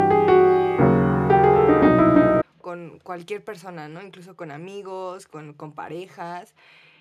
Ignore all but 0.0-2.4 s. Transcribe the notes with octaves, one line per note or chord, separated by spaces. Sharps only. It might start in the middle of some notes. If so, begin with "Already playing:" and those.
Already playing: G2 E3 F#4 G4
G#4
F#4
D#2 C#3 F#3
G4
G#4
A4
D#4
C2 B2 F#3 D#4
E4
D#4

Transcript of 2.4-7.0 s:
con cualquier persona, ¿no? Incluso con amigos, con, con parejas.